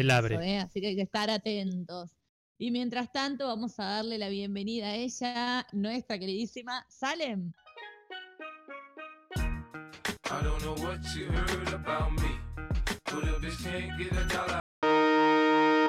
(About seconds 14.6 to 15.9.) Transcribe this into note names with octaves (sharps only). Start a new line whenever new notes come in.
D#4 A#4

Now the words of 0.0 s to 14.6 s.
El abre. ¿eh? Así que hay que estar atentos. Y mientras tanto, vamos a darle la bienvenida a ella, nuestra queridísima Salem. I don't know what you heard about me.